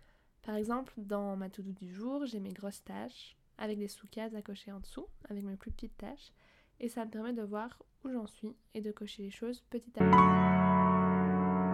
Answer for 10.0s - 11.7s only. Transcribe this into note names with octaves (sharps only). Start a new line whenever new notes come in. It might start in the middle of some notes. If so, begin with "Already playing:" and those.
Already playing: F#2 D3 F#3 A3
B5
C#6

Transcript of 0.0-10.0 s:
Par exemple, dans ma to-do du jour, j'ai mes grosses tâches avec des sous-cases à cocher en dessous, avec mes plus petites tâches. Et ça me permet de voir où j'en suis et de cocher les choses petit